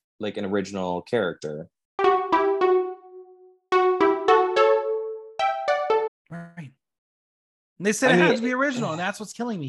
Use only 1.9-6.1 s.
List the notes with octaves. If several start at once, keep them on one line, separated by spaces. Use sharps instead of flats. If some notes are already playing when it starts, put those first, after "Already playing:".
G4
F#4
E4 G4
F#4
F#4
E4 G4
F#4 A4
A4 C#5
E5 G5
D5 F#5
A4